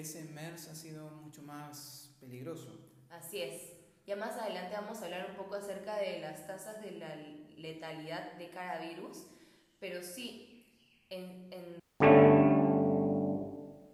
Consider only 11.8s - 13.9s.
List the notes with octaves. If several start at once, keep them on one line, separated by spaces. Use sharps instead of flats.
G1 D3 G3 A3 C#4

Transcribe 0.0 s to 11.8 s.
ese MERS ha sido mucho más peligroso. Así es. Ya más adelante vamos a hablar un poco acerca de las tasas de la letalidad de cada virus, pero sí, en,